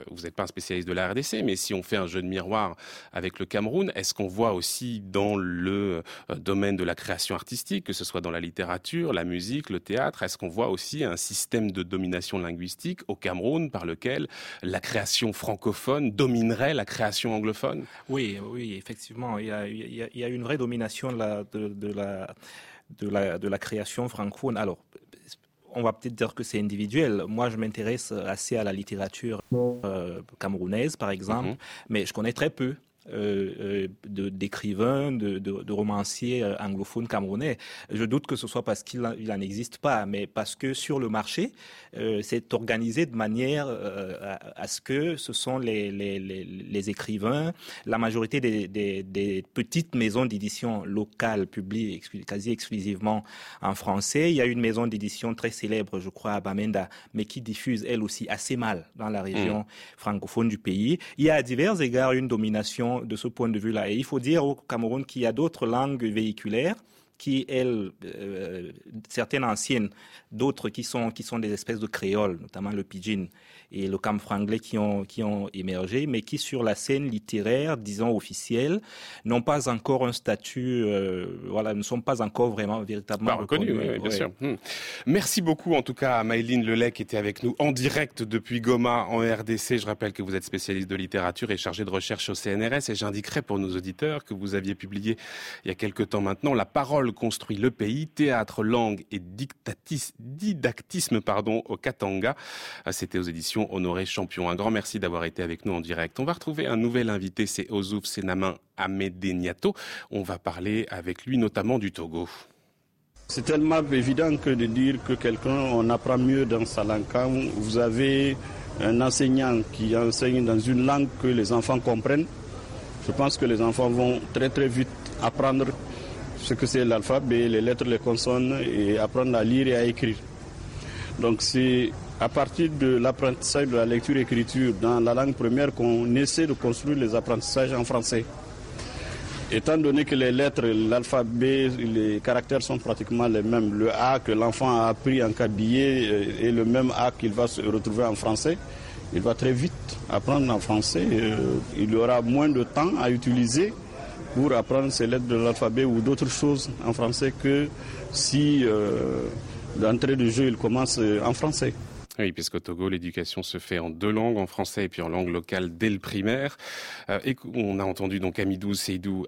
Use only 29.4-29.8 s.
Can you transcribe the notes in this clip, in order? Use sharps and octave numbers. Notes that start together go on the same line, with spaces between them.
B2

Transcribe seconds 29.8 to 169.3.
euh, camerounaise, par exemple, -hmm. mais je connais très peu euh, d'écrivains, de, de, de, romanciers euh, anglophones camerounais. Je doute que ce soit parce qu'il n'en existe pas, mais parce que sur le marché, euh, c'est organisé de manière euh, à, à, ce que ce sont les, les, les, les écrivains, la majorité des, des, des petites maisons d'édition locales publiées quasi exclusivement en français. Il y a une maison d'édition très célèbre, je crois, à Bamenda, mais qui diffuse elle aussi assez mal dans la région mmh. francophone du pays. Il y a à divers égards une domination de ce point de vue-là. Et il faut dire au Cameroun qu'il y a d'autres langues véhiculaires qui, elles, euh, certaines anciennes, d'autres qui sont qui sont des espèces de créoles, notamment le pidgin et le cam franglais qui ont qui ont émergé, mais qui sur la scène littéraire, disons officielle, n'ont pas encore un statut, euh, voilà, ne sont pas encore vraiment véritablement bah, reconnus. Reconnu, oui, bien ouais. sûr. Hmm. Merci beaucoup en tout cas à Maïline Lelec qui était avec nous en direct depuis Goma en RDC. Je rappelle que vous êtes spécialiste de littérature et chargé de recherche au CNRS et j'indiquerai pour nos auditeurs que vous aviez publié il y a quelque temps maintenant la parole construit le pays, théâtre, langue et didactisme pardon, au Katanga. C'était aux éditions Honoré Champion. Un grand merci d'avoir été avec nous en direct. On va retrouver un nouvel invité, c'est Ozouf Senamin Amedeniato. On va parler avec lui notamment du Togo. C'est tellement évident que de dire que quelqu'un, on apprend mieux dans sa langue. Vous avez un enseignant qui enseigne dans une langue que les enfants comprennent, je pense que les enfants vont très très vite apprendre ce que c'est l'alphabet, les lettres, les consonnes et apprendre à lire et à écrire. Donc c'est à partir de l'apprentissage de la lecture-écriture dans la langue première qu'on essaie de construire les apprentissages en français. Étant donné que les lettres, l'alphabet, les caractères sont pratiquement les mêmes, le A que l'enfant a appris en cabillet est le même A qu'il va se retrouver en français, il va très vite apprendre en français. Euh, il aura moins de temps à utiliser pour apprendre ces lettres de l'alphabet ou d'autres choses en français que si euh, d'entrée de jeu il commence en français. Oui, puisqu'au Togo, l'éducation se fait en deux langues, en français et puis en langue locale dès le primaire. Euh, et on a entendu donc Amidou Seydou